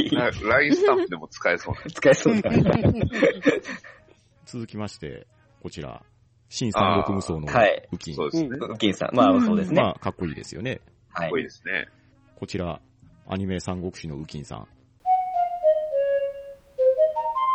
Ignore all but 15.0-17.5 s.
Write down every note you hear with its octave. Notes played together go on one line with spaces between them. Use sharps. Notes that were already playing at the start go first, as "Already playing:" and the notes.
F#5
F5
D#5
C#5
C5
D#5
A#5
C6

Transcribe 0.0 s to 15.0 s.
な LINE スタンプでも使えそうな。使えそうだ。続きまして、こちら、新三国無双のあーはい右近。そうですね。ウキンさん。まあ、そうですね。まあ、かっこいいですよね。はいかっこいい。ですね。こちら、アニメ三国志の右近さん。